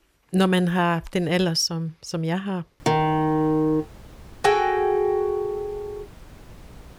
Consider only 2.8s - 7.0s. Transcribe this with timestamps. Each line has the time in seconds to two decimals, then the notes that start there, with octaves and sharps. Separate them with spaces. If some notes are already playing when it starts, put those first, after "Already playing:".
2.86 D#3
4.44 F#4 G#4 A4 G5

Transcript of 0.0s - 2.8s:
når man har den alder, som, som jeg har,